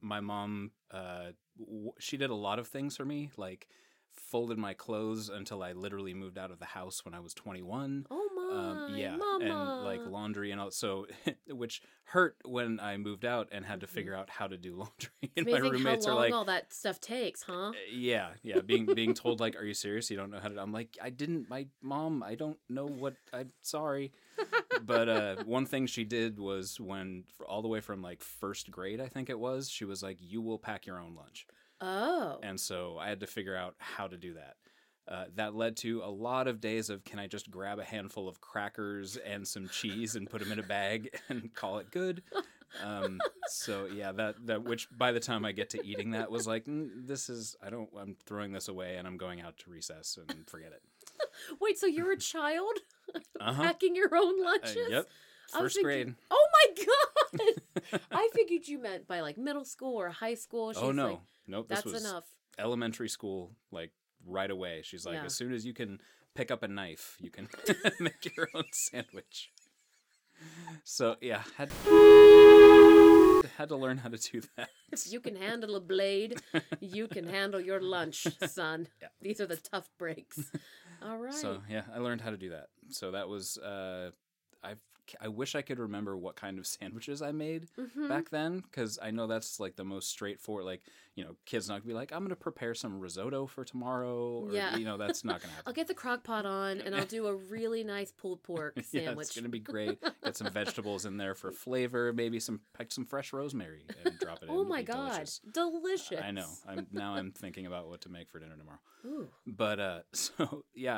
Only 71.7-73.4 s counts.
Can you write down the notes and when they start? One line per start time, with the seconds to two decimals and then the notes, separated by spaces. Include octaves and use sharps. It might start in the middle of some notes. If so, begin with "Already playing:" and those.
71.90 E4 G#4
72.33 E4
73.17 F#4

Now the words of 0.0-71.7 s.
my mom, uh, w- she did a lot of things for me. Like folded my clothes until I literally moved out of the house when I was 21. Oh my, Um, yeah, mama. and like laundry and all. So, which hurt when I moved out and had to figure out how to do laundry. And my roommates are like, all that stuff takes, huh? yeah, yeah, being being told like, "Are you serious? You don't know how to?" I'm like, "I didn't. My mom. I don't know what. I'm sorry." but uh, one thing she did was when all the way from like first grade, I think it was, she was like, "You will pack your own lunch," Oh, and so I had to figure out how to do that. Uh, that led to a lot of days of can I just grab a handful of crackers and some cheese and put them in a bag and call it good? Um, so yeah, that that which by the time I get to eating that was like "Mm, this is I don't I'm throwing this away and I'm going out to recess and forget it. wait, so you're a child Uh-huh. packing your own Uh, lunches? yep. First thinking- grade. Oh my god! I figured you meant by like middle school or high school. She's oh no, like, nope. That's enough. elementary school, like right away. She's like, Yeah. as soon as you can pick up a knife, you can make your own sandwich. So yeah, had